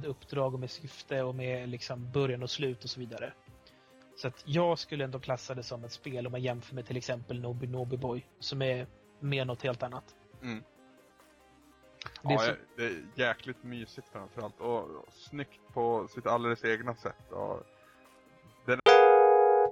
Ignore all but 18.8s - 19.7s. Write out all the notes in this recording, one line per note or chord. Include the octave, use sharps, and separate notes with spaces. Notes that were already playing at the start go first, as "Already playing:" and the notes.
G#4 A#4 B4 F5 F#5 G#5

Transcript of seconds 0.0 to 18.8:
uppdrag och med syfte och med liksom början och slut och så vidare. Så att jag skulle ändå klassa det som ett spel om man jämför med till exempel Nobi Nobi Boy, som är mer något helt annat. Mm. Det är ja, så- det är jäkligt mysigt framförallt. Och, och snyggt på sitt alldeles egna sätt. Och den